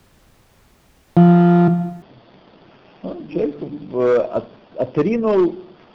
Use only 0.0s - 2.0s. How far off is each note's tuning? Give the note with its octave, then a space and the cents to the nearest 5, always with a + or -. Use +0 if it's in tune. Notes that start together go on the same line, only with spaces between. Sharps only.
F3 -5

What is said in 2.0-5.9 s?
Он, человек э, от, отринул